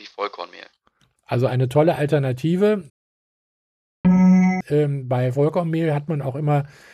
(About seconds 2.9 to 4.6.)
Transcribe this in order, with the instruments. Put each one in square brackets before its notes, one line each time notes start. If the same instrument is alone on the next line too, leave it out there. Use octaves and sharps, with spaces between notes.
[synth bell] F#3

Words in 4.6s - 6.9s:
Ähm, bei Vollkornmehl hat man auch immer